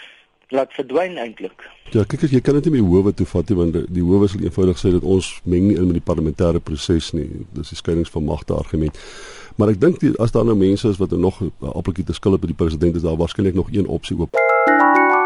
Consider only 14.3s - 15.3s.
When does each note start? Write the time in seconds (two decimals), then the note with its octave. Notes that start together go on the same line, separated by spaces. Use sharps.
14.34 A#4 C5 E5 G#5 F6 C7
14.49 G#5 E6 F6
14.67 D4 E4 G#5 F#6 A#6
14.79 D5 G5 B5 C#6
14.94 F#4 F#6 C#7
15.10 F#5 A5 D6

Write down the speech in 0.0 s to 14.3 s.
laat verdwyn eintlik. Ja, kyk as jy kan dit nie meer howe toe vat nie want die, die howe sal eenvoudig sê dat ons meng nie in met die parlementêre proses nie. Dis die skeidings van magte argument. Maar ek dink as daar nou mense is wat nog 'n appeltjie te skil op by die president is daar waarskynlik nog een opsie oop.